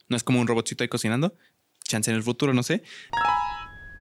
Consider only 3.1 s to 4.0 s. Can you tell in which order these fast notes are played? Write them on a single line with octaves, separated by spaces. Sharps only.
A#5 G#6 E6 G#5 B5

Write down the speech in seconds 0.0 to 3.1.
No es como un robotcito ahí cocinando. Chance en el futuro, no sé.